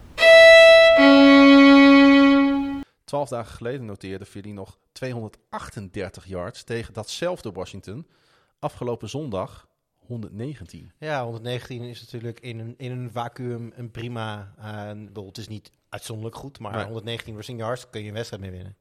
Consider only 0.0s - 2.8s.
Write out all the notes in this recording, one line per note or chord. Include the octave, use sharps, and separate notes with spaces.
E5
C#4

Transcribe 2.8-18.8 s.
12 dagen geleden noteerde Philly nog 238 yards tegen datzelfde Washington. Afgelopen zondag 119. Ja, 119 is natuurlijk in een, in een vacuüm een prima... Uh, het is niet uitzonderlijk goed, maar nee. 119 rushing yards kun je een wedstrijd mee winnen.